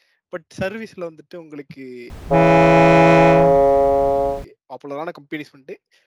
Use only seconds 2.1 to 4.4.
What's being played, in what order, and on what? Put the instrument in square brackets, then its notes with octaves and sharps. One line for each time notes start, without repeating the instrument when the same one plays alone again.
[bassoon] C#3 [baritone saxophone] E3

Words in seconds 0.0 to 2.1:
பட் சர்வீஸ்ல வந்துட்டு உங்களுக்கு